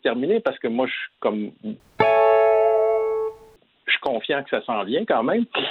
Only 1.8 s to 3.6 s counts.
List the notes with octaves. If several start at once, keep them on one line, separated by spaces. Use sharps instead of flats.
A4 C#5 E5 G#5